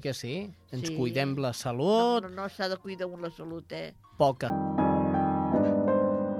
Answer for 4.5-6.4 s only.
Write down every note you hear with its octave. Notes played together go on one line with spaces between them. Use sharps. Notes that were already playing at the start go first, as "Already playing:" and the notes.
Already playing: F2 D#3 G3 G5
F2 D#3 G3 G#5
G5
G#2 G3 B3 D4 D#5
C5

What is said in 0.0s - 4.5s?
Eh que sí? Ens Sí. cuidem la salut, No, no, no s'ha de cuidar amb la salut, eh? poca